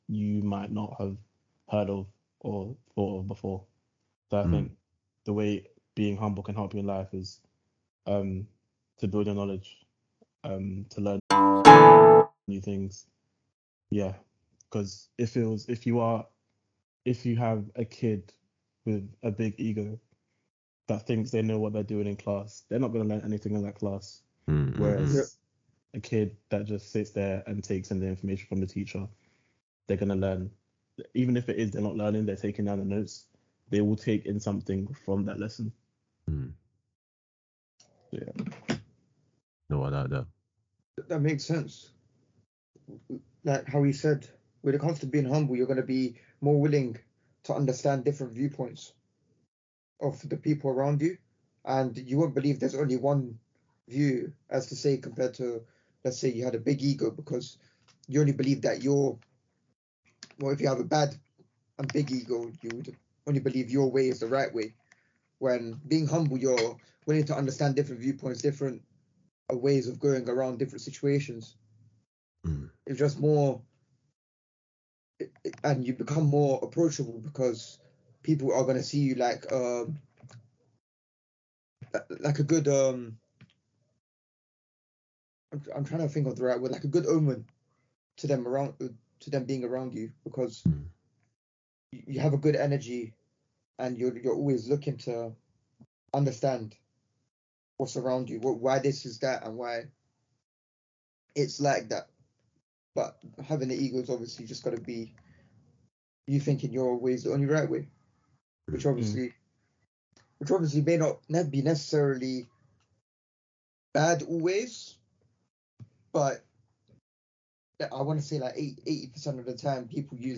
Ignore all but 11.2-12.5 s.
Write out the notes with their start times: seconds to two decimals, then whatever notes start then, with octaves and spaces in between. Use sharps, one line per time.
11.30 G2
11.65 A#2 D3 E3 B3 A4 G#5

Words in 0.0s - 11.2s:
you might not have heard of or thought of before. So I Mm. think the way being humble can help you in life is um, to build your knowledge, um, to learn